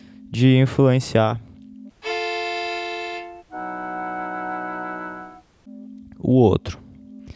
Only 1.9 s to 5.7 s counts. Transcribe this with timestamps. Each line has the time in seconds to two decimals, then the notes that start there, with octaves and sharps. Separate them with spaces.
2.03 F4 A4
3.51 B2 F#3 D#4 E4 F#5